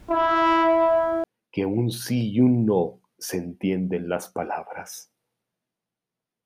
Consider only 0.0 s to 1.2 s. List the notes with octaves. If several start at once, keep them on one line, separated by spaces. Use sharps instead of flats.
E4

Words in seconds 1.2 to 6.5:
que un sí y un no se entienden las palabras.